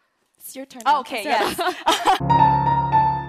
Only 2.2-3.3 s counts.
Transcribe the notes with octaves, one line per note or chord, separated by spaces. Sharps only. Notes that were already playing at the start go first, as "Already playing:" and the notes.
Already playing: C#2 C#3 F3
A#5
A5
A#5
A5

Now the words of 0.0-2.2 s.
It's your turn. Oh, now. okay, Sarah. yes.